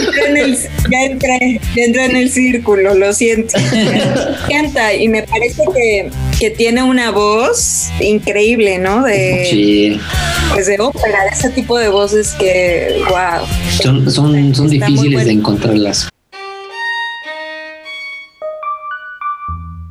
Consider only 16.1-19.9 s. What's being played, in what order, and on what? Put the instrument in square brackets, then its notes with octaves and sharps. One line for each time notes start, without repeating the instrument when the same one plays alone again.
[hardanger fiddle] G4
A#5
D#4
C#6
[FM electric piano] D#5
D6
F#6
D6
E2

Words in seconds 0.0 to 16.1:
ya, entré, ya entré en el círculo, lo siento. Me encanta y me parece que, que tiene una voz increíble, ¿no? De, sí. Pues de ópera, de ese tipo de voces que, wow. Son, son, son difíciles de encontrarlas.